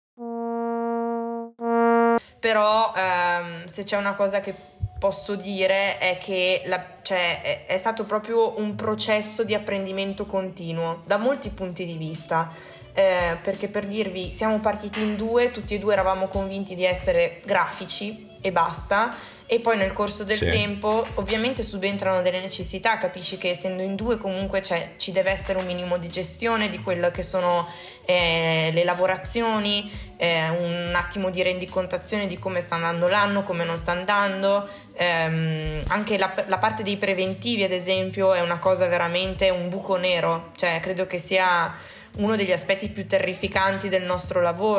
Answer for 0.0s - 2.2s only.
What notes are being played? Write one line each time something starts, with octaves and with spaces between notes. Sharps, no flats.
A#3
A#3